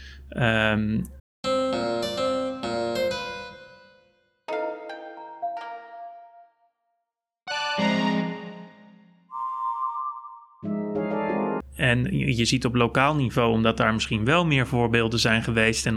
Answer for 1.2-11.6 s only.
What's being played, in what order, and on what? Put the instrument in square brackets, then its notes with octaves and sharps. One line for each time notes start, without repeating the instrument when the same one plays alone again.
[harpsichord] C4
A#2
D5
C4
A#2
C5
B4
[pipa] D#4 F5 [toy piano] E4 A4 B4
[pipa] G5
[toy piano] A#5
F5
[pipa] A#3 A#4
[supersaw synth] D5 F#6 [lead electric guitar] F#5 A5
[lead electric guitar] F3 G#4 [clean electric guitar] G#3 C4 [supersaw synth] A#5
[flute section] A#5 C6 D6
[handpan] F3 G#3 D#4 E5
E3 D#4 G#4 C#5 F5
G#4 A4 D5 F5
G3 G#3 C4 F4 F#4 A#4